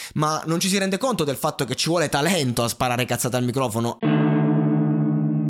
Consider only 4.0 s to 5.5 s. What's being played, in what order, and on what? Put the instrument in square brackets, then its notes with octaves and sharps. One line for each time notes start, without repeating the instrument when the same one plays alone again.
[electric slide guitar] D3 D#3 A3